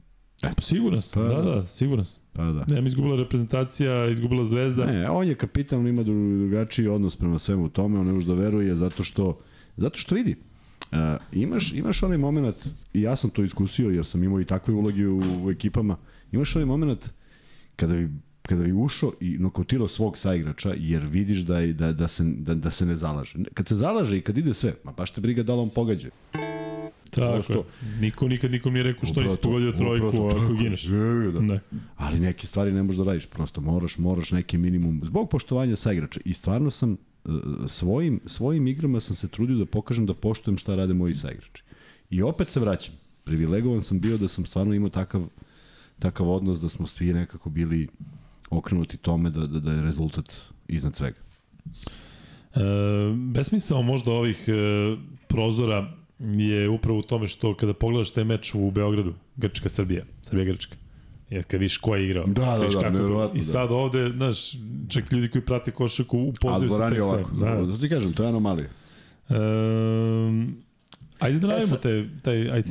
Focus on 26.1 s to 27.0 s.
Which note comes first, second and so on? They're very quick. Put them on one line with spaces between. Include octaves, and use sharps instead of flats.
D#3 A4 E4